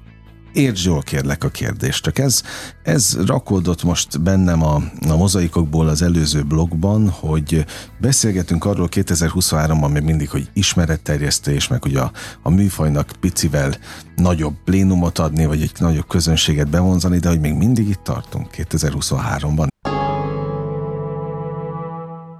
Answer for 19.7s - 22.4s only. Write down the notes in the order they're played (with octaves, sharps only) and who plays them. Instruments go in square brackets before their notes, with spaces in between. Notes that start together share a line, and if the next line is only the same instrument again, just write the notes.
[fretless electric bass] G1 [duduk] E3 [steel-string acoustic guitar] C4 A4 [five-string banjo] C#4 G#4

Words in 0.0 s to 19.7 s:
Értsd jól kérlek a kérdést, csak ez, ez rakódott most bennem a, a mozaikokból az előző blogban, hogy beszélgetünk arról 2023-ban még mindig, hogy ismeretterjesztés, meg hogy a, a műfajnak picivel nagyobb plénumot adni, vagy egy nagyobb közönséget bevonzani, de hogy még mindig itt tartunk 2023-ban